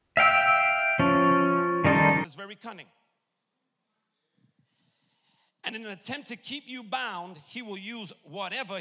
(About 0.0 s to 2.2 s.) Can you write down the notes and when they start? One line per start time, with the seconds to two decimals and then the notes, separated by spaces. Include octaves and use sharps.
0.17 E5 F5 G5 E6
0.99 F3 C#4
1.85 D#3 G3 D#4 A4 C6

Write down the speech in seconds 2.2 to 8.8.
is very cunning. And in an attempt to keep you bound, he will use whatever